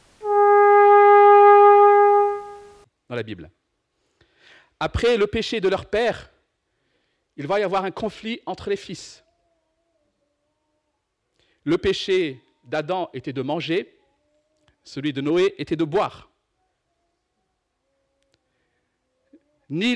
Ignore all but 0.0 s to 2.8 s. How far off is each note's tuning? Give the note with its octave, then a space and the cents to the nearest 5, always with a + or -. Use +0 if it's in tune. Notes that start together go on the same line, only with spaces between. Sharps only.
G#4 -25